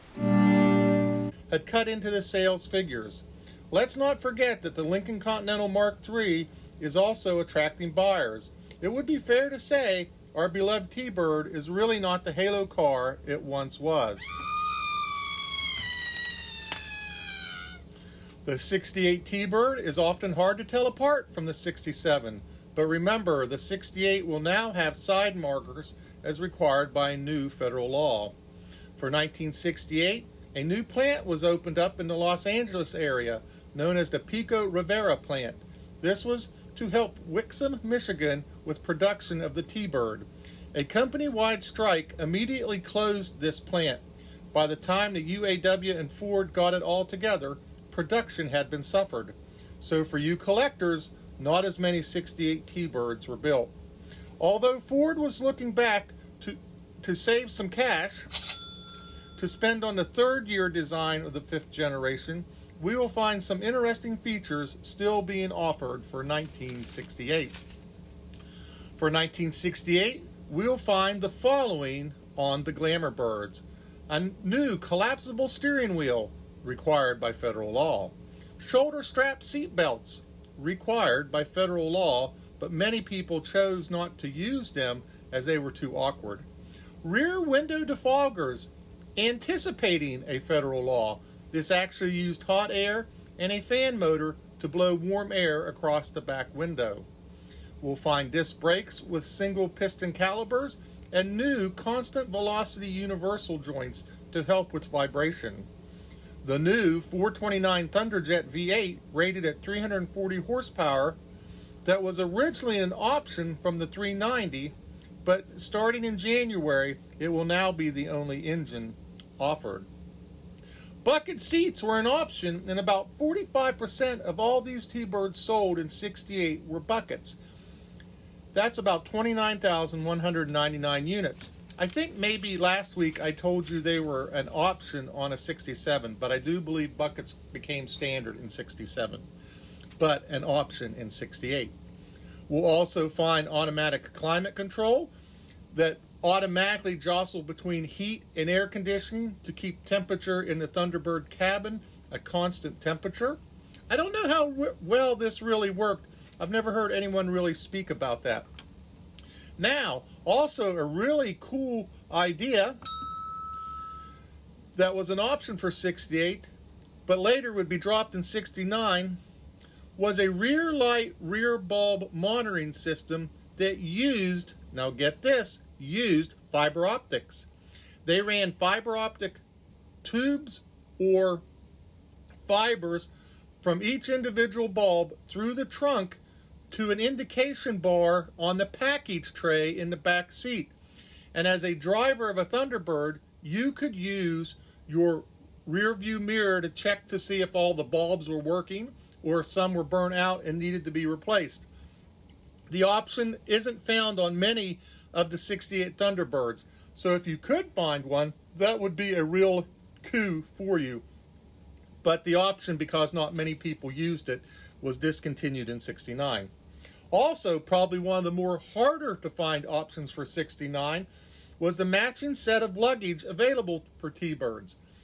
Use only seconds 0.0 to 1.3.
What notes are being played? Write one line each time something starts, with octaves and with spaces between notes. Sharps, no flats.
A#2 G3 D4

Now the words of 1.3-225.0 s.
had cut into the sales figures. Let's not forget that the Lincoln Continental Mark III is also attracting buyers. It would be fair to say our beloved T Bird is really not the halo car it once was. The 68 T Bird is often hard to tell apart from the 67, but remember the 68 will now have side markers as required by new federal law. For 1968, a new plant was opened up in the Los Angeles area known as the Pico Rivera plant. This was to help Wixom, Michigan with production of the T-Bird. A company-wide strike immediately closed this plant. By the time the UAW and Ford got it all together, production had been suffered. So for you collectors, not as many 68 T-Birds were built. Although Ford was looking back to, to save some cash, to spend on the third year design of the fifth generation, we will find some interesting features still being offered for 1968. For 1968, we'll find the following on the Glamour Birds a new collapsible steering wheel required by federal law, shoulder strap seat belts required by federal law, but many people chose not to use them as they were too awkward. Rear window defoggers anticipating a federal law. This actually used hot air and a fan motor to blow warm air across the back window. We'll find disc brakes with single piston calipers and new constant velocity universal joints to help with vibration. The new 429 Thunderjet V8 rated at 340 horsepower that was originally an option from the 390, but starting in January, it will now be the only engine offered. Bucket seats were an option, and about 45% of all these T Birds sold in 68 were buckets. That's about 29,199 units. I think maybe last week I told you they were an option on a 67, but I do believe buckets became standard in 67, but an option in 68. We'll also find automatic climate control that automatically jostle between heat and air conditioning to keep temperature in the Thunderbird cabin a constant temperature. I don't know how well this really worked. I've never heard anyone really speak about that. Now, also a really cool idea that was an option for 68, but later would be dropped in 69, was a rear light rear bulb monitoring system that used, now get this, used fiber optics. They ran fiber optic tubes or fibers from each individual bulb through the trunk to an indication bar on the package tray in the back seat. And as a driver of a Thunderbird, you could use your rear view mirror to check to see if all the bulbs were working or if some were burnt out and needed to be replaced. The option isn't found on many of the 68 Thunderbirds. So if you could find one, that would be a real coup for you. But the option, because not many people used it, was discontinued in 69. Also, probably one of the more harder to find options for 69 was the matching set of luggage available for T Birds.